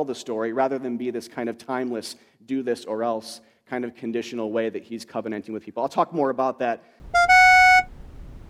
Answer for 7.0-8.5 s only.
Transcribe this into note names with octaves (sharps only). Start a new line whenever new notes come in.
F5
F#5